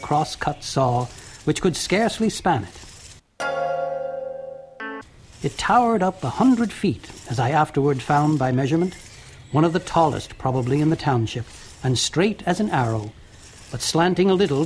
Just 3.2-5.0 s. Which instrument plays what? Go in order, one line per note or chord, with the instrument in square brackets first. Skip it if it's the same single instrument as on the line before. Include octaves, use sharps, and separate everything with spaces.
[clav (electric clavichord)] D#2 [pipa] C#4 F5 [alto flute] C5
[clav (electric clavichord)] A3 [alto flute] C#4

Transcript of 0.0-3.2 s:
cross-cut saw, which could scarcely span it.